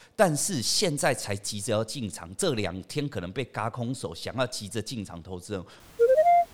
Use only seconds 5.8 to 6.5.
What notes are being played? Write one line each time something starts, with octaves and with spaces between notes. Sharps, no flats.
A#4
C5
D#5
F5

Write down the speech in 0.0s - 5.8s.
但是现在才急着要进场，这两天可能被嘎空手，想要急着进场投资人，